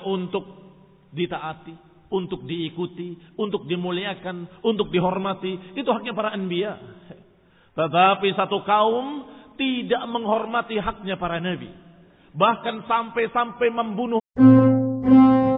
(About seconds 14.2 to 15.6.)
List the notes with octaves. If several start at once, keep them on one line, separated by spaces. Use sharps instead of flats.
A#2 C4
A#2 C4